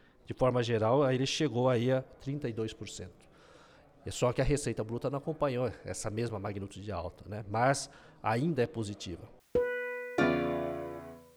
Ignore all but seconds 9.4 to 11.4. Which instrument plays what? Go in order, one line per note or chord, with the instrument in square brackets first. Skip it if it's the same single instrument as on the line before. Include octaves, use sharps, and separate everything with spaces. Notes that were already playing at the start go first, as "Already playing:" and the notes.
[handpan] B4
[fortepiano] E2 C#3 [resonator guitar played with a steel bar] F4 D5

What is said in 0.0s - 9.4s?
de forma geral, aí ele chegou aí a 32%. É só que a receita bruta não acompanhou essa mesma magnitude de alta, né? mas ainda é positiva.